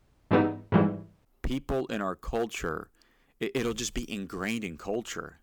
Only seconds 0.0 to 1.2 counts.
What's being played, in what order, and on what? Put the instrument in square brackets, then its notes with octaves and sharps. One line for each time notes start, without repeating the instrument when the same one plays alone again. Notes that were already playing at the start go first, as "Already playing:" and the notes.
[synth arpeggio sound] G#2 E3 G3 B3 D#4
G#2 E3 G3